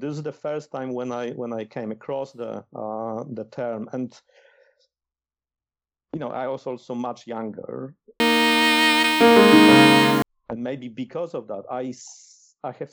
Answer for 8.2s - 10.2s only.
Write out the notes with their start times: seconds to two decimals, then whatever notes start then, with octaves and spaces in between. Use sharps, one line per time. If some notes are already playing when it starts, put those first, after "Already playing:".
Already playing: A#3 D#4
9.04 D#4
9.20 A#3
9.36 G#3
9.52 D#3
9.68 C#3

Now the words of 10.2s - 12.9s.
and maybe because of that, I I have